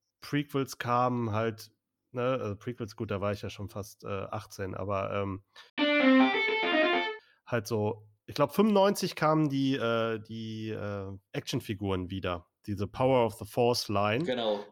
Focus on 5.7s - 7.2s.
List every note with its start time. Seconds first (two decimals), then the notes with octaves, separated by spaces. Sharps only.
5.79 D4
6.00 C4
6.20 G4
6.34 A4
6.49 A4
6.63 F4
6.73 D#4
6.83 F4
6.93 A4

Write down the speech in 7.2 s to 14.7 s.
halt so ich glaube 95 kamen die, äh die, äh, Actionfiguren wieder diese Power of the Force Line, Genau.